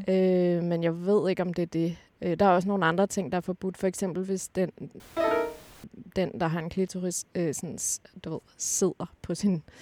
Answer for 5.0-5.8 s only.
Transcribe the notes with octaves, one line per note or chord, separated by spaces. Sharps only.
D#4 E4 A4 A#4 D#5